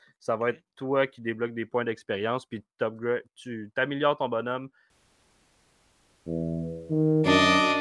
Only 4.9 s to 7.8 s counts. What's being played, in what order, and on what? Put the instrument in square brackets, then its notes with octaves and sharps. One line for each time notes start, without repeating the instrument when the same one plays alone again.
[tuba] E2
D#3
[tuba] F#2 [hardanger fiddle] D4 D#5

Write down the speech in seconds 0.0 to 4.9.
Ça va être toi qui débloque des points d'expérience, puis tu améliores ton bonhomme